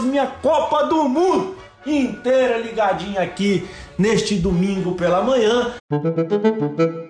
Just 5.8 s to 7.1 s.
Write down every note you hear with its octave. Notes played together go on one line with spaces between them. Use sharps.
D3
E3
E3
G#3
A3
D3
E3